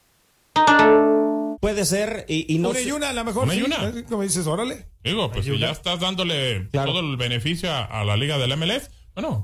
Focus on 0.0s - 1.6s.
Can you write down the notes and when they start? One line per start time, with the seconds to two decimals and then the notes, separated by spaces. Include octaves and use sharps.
0.56 D#4
0.67 D4
0.79 A3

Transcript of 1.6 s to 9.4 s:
Puede ser, y, y no. Una y una, a lo mejor. Una y una. Como dices, órale. Digo, pues si ya estás dándole todo el beneficio a, la liga del MLS, bueno,